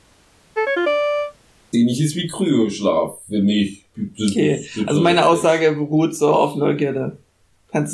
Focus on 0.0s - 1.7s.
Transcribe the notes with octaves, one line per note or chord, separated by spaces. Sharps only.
A4
C#5
F4
D5